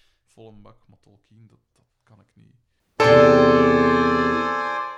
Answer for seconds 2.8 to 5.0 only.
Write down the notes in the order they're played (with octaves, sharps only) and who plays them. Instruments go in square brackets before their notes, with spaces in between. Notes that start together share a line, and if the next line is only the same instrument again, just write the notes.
[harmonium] E2 [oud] C3 D4 [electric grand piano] A4 [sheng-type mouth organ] C5 D5 G#5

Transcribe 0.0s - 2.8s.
Volle bak, maar Tolkien, dat, dat kan ik niet.